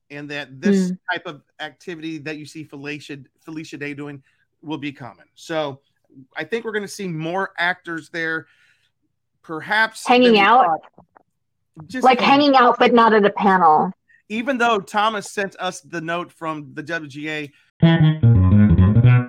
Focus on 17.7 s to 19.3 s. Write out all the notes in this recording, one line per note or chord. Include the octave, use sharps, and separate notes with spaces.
E3
D#3
A#2
F#2
G#2
E2
F#2
G#2
A#2
B2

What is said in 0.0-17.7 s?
And that this Hmm. type of activity that you see Felicia Felicia Day doing will be common. So I think we're going to see more actors there, perhaps hanging out. Just like hanging out, but not at a panel. even though Thomas sent us the note from the WGA